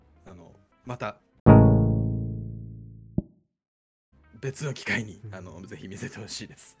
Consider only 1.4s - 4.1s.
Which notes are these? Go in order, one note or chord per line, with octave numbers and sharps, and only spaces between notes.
A1 A2 C#3 G#3 A#4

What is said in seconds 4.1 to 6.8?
別の機会に、あのぜひ見せてほしいです。